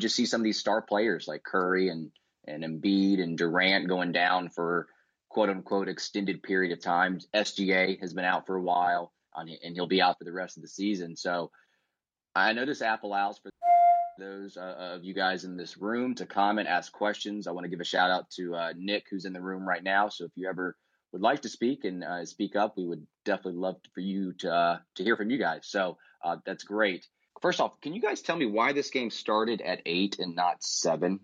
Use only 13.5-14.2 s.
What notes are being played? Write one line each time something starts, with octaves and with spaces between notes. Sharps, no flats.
F5